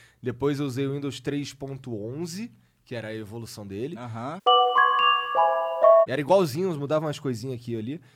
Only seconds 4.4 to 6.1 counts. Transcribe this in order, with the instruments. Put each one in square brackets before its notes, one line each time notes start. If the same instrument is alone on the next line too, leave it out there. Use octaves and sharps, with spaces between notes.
[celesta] B4 F#5 D6 F#7
C6 C#6 G#6
D6 F7
C5 E5 G#5 B5
D#5 E5 C#6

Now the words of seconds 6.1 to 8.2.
Era igualzinho, mudavam umas coisinhas aqui e ali.